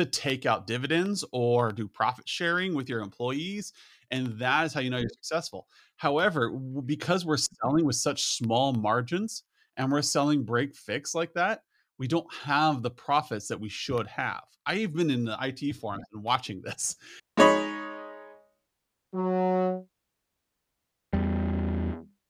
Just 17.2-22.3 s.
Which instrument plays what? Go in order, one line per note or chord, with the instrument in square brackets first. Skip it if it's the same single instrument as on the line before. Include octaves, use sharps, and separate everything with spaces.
[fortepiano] G#3 D#4 C#5 B5
[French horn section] F#3
[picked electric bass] E2 G3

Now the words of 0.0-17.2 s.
take out dividends or do profit sharing with your employees and that is how you know you're successful. However because we're selling with such small margins and we're selling break fix like that we don't have the profits that we should have. I've been in the IT forums and watching this,